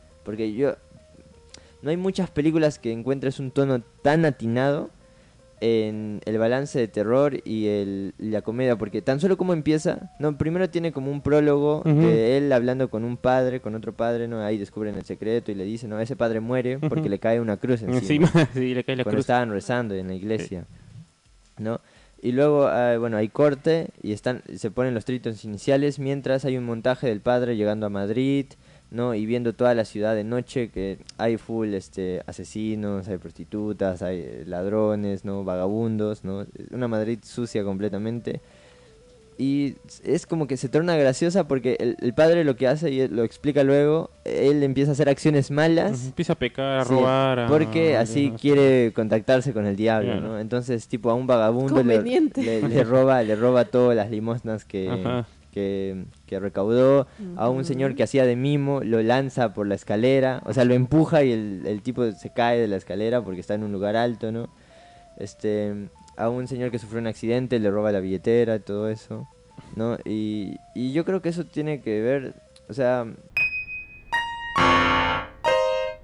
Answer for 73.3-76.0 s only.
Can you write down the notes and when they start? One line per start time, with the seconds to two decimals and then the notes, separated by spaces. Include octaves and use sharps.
73.37 D#7
74.13 A#5 A#6
74.56 G1 F2 C#6
75.44 C5 D#5 A#5